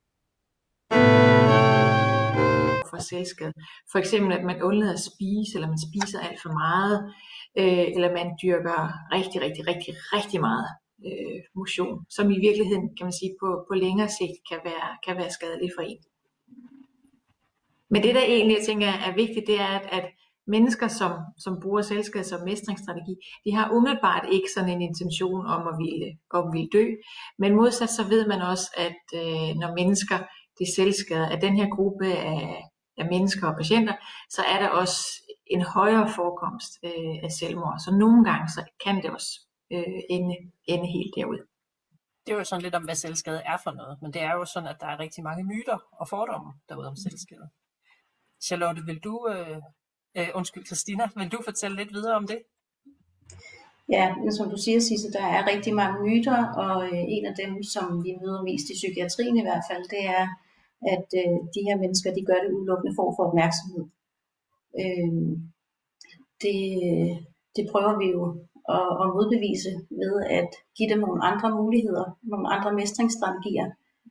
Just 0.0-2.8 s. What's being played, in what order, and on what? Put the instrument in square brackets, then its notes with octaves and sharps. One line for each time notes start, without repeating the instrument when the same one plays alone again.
[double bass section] A2 C3 [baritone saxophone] A3 [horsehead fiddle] B3 B4
[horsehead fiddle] C#5 G5
[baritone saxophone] D#2 [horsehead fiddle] C5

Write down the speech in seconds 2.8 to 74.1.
for selvskade. For eksempel, at man undlader at spise, eller man spiser alt for meget, øh, eller man dyrker rigtig, rigtig, rigtig, rigtig meget øh, motion, som i virkeligheden, kan man sige, på, på længere sigt kan være, kan være skadeligt for en. Men det, der egentlig, jeg tænker, er vigtigt, det er, at, at mennesker, som, som bruger selvskade som mestringsstrategi, de har umiddelbart ikke sådan en intention om at ville, om at ville dø. Men modsat så ved man også, at øh, når mennesker de selvskader af den her gruppe af, af mennesker og patienter, så er der også en højere forekomst øh, af selvmord. Så nogle gange så kan det også øh, ende, ende helt derude. Det er jo sådan lidt om, hvad selvskade er for noget, men det er jo sådan, at der er rigtig mange myter og fordomme derude om selvskade. Charlotte, vil du øh, Øh, undskyld, Christina, vil du fortælle lidt videre om det? Ja, men som du siger, Sisse, der er rigtig mange myter, og øh, en af dem, som vi møder mest i psykiatrien i hvert fald, det er, at øh, de her mennesker, de gør det udelukkende for at få opmærksomhed. Øh, det, det prøver vi jo at, at modbevise ved at give dem nogle andre muligheder, nogle andre mestringsstrategier.